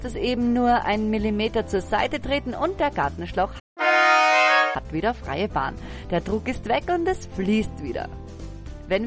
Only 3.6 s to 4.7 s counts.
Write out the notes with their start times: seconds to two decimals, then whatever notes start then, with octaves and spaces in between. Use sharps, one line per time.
3.79 D#4 F4 A#4 D#5 F#5
4.32 C5
4.49 C#5